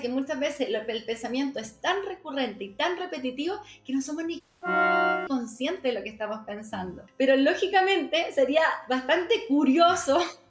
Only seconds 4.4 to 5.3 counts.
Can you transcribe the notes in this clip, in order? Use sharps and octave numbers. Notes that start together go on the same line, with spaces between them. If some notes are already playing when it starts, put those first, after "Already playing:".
F#3 D#4 F4 F#4 F5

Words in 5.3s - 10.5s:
conscientes de lo que estamos pensando. Pero lógicamente sería bastante curioso